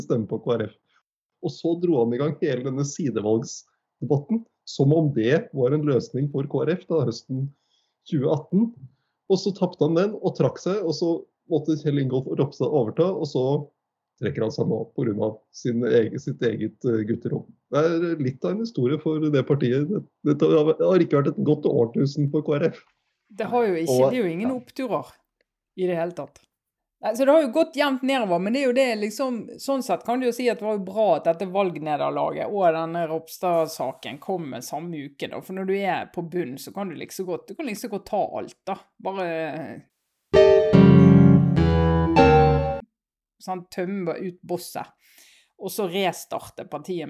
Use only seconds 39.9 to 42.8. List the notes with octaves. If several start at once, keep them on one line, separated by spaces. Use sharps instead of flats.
G4 A4 D#5
F#2 C#3 F3 G3
E2 E3
D2 C4 A#4 C#5 G5 A5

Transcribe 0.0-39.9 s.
stemme på KrF. Og så dro han i gang hele denne sidevalgsdebatten som om det var en løsning for KrF da høsten 2018. Og så tapte han den og trakk seg, og så måtte Kjell Ingolf Ropstad overta. Og så trekker han seg nå pga. sitt eget eh, gutterom. Det er litt av en historie for det partiet. Det, har ikke vært et godt årtusen for KrF. Det, har jo ikke, det er jo ingen oppturer i det hele tatt. Så det har jo gått jevnt nedover, men det er jo det liksom Sånn sett kan du jo si at det var jo bra at dette valgnederlaget og denne Ropstad-saken kommer samme uke, da. For når du er på bunn, så kan du liksom godt, du kan liksom godt ta alt, da. Bare